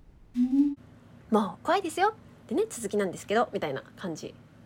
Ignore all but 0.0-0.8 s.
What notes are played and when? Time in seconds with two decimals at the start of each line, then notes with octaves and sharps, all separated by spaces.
0.35 B3
0.43 C4
0.51 C#4
0.59 D4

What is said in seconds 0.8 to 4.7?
「もう怖いですよ」でね続きなんですけどみたいな感じ